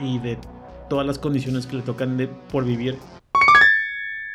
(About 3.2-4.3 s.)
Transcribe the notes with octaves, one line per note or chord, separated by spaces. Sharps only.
C#6
C#7
D6
G#6
A6